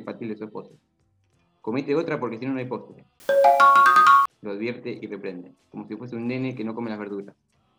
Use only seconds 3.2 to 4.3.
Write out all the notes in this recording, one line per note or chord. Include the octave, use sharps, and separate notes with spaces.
C#5
F5 G#5
C#6 F6
C#6 F6
D#6 G6
D#6 G6
C#6 F6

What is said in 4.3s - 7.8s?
lo advierte y reprende, como si fuese un nene que no come las verduras.